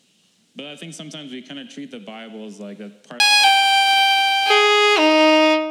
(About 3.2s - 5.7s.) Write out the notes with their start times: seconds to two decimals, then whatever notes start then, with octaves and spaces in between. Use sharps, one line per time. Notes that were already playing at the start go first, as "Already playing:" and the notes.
Already playing: G#5
3.44 G5
4.47 G#4
4.98 D#4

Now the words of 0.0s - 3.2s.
But I think sometimes we kind of treat the Bible as like a part